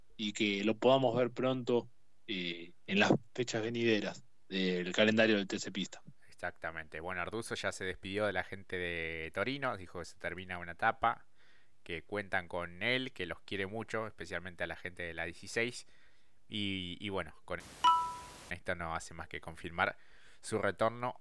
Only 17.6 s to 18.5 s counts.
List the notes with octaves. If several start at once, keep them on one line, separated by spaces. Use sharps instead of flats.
B5 E6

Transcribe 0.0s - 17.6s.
y que lo podamos ver pronto eh, en las fechas venideras del calendario del TC Pista. Exactamente. Bueno, Arduzo ya se despidió de la gente de Torino, dijo que se termina una etapa, que cuentan con él, que los quiere mucho, especialmente a la gente de la 16 y, bueno, con